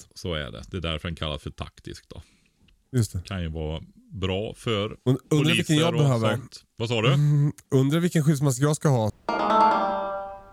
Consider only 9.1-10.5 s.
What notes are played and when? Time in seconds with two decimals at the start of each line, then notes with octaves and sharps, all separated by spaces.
9.29 A#3
9.39 G#3
9.50 A3
9.61 A#3
9.71 G3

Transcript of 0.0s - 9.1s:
sätt, så är det. Det är därför den kallas för taktisk då. Just det. Kan ju vara bra för Und- undrar poliser vilken jag och behöver. sånt. Vad sa du? Undrar vilken skyddsmask jag ska ha.